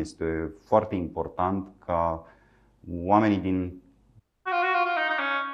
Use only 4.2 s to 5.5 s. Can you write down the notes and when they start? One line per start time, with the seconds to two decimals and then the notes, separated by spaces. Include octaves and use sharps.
4.47 F#4
4.52 F4
4.62 F#4
4.74 F4
4.85 F4
4.97 D#4
5.10 D#4
5.19 C#4